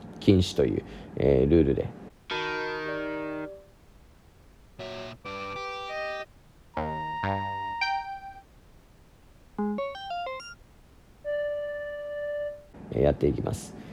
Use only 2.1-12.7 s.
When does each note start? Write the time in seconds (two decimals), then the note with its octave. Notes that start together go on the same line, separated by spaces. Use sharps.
2.31 D#3 F#4 A5 B5
2.85 G4 D5
4.79 A#2 F#3 E5
5.25 G2 D4 B4 D6
5.56 G4
5.90 D#5
6.77 D#2 A#5
7.23 G2
7.81 G5 G6
9.59 G#3
9.78 C#5
9.95 G5
10.10 F5
10.26 C5
10.40 F6
11.24 D5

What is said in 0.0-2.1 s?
禁止という、えー、ルールで